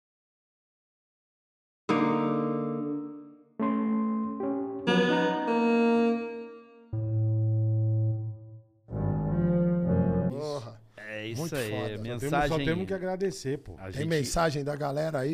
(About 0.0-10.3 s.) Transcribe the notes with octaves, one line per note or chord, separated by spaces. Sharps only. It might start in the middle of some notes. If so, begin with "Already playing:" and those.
D3 A#3 D#4
A3 C#4 C6
C#4 G4
F3 F#3 B3
C#4 D#4 A#5
A#3
A2
G#1 G2
F3
F1 F#2